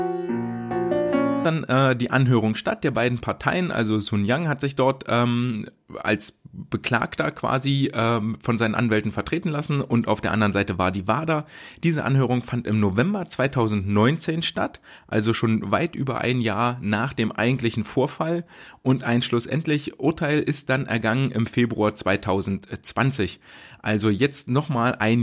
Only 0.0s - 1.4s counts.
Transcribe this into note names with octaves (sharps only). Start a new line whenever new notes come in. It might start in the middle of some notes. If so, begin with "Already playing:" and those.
Already playing: F3 F#4
A#2
F3 F#4
D4
A#2 C#4